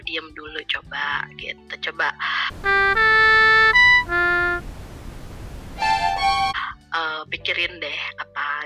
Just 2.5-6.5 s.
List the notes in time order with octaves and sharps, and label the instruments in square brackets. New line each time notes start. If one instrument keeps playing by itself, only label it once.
[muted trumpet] G4
A4
B5
F4
[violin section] F5 G5 A5
G5 C#6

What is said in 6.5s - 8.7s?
eh, pikirin deh apa